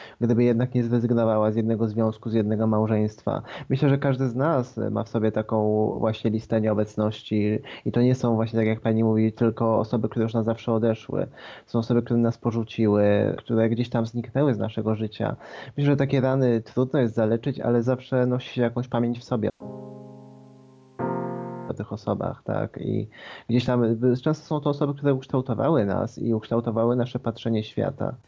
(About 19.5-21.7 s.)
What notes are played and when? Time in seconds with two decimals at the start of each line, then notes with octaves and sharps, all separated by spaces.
19.60 C3 G#3 C4
20.99 C3 F3 A#3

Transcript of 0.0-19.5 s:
gdyby jednak nie zrezygnowała z jednego związku, z jednego małżeństwa. Myślę, że każdy z nas ma w sobie taką właśnie listę nieobecności i to nie są właśnie, tak jak pani mówi, tylko osoby, które już na zawsze odeszły. Są osoby, które nas porzuciły, które gdzieś tam zniknęły z naszego życia. Myślę, że takie rany trudno jest zaleczyć, ale zawsze nosi się jakąś pamięć w sobie